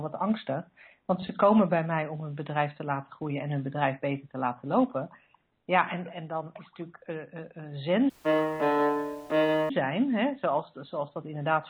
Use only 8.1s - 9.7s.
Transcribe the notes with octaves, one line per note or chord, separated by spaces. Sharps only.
D#3
D3
D#3